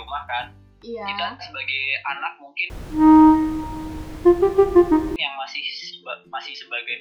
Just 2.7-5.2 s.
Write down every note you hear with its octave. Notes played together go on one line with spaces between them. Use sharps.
D#4
F4
G4
G4
F4
D#4